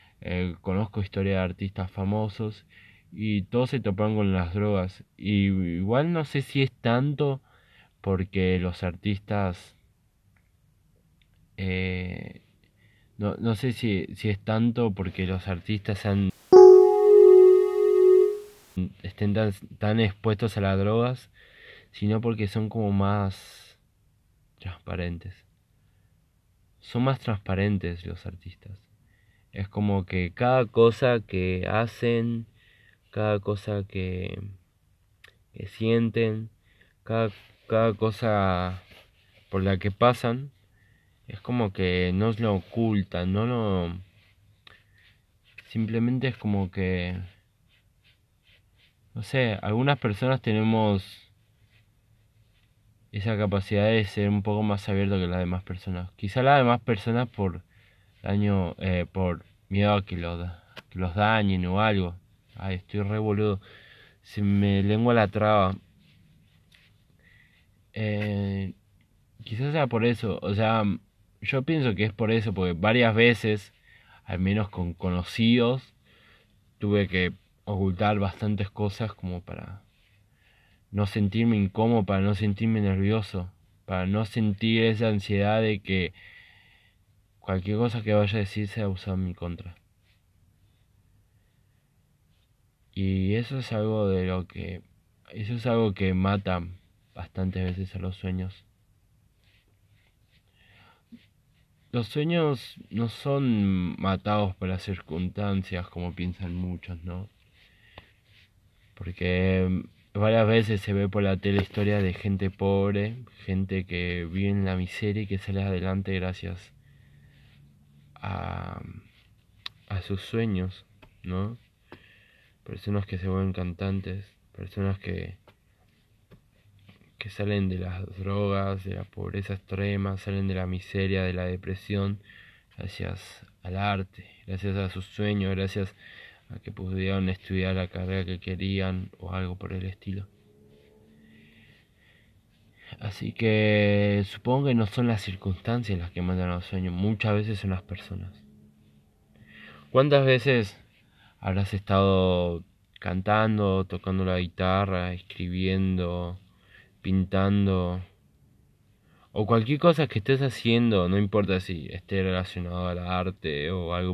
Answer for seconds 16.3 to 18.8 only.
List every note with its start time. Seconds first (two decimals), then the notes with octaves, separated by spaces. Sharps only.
16.53 F#4 G#4